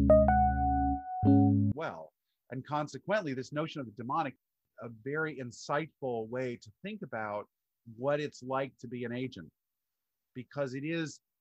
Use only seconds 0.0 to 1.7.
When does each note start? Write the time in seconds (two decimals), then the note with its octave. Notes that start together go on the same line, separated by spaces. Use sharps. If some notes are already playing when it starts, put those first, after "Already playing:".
Already playing: C#2 B2 G#3 C#4
0.10 D#5
0.28 F#5
1.23 G#2 G#3 C#4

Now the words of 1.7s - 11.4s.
well. And consequently, this notion of the demonic, a very insightful way to think about what it's like to be an agent, because it is,